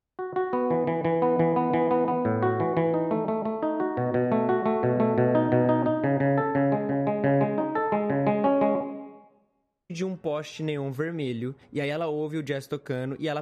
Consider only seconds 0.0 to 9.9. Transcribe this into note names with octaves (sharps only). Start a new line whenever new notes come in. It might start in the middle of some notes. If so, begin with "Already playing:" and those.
F#4
F#4
B3
E3
E3
E3
B3
E3
B3
E3
B3
B3
A2
F#4
E3
E3
D#4
A3
A3
A3
D#4
F#4
B2
B2
A3
F#4
A3
B2
A3
B2
D#4
B2
D#4
D#4
C#3
C#3
A4
C#3
G#3
C#3
G#3
C#3
G#3
D#4
A4
G#3
C#3
G#3
C#4
G#3